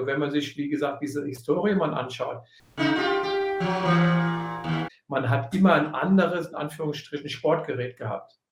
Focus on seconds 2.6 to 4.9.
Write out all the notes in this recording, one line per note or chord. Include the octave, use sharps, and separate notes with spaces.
C#3 D#4 E4
F4 G4
G4
F3 F#3
A#2 E3
D#2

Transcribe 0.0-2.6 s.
Nur wenn man sich, wie gesagt, diese Historie mal anschaut,